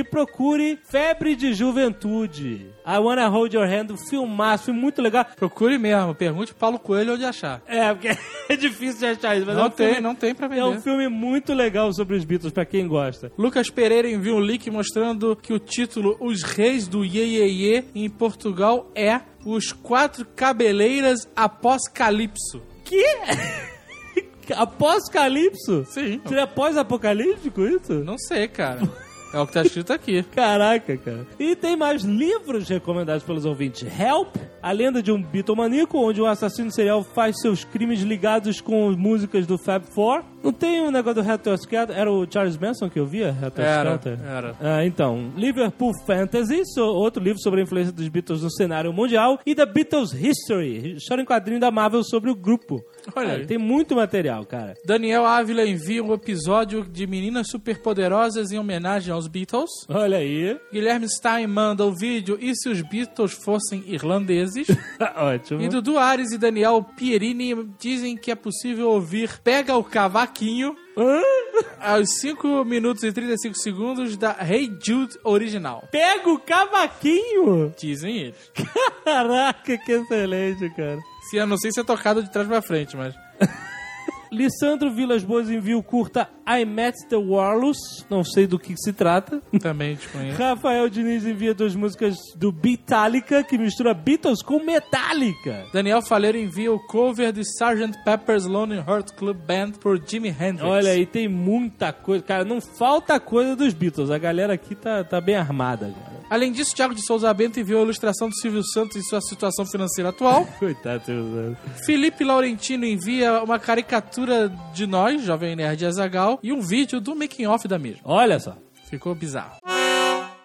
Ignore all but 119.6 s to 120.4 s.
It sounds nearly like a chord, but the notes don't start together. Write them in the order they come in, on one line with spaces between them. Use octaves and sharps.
F#4 F#3 C4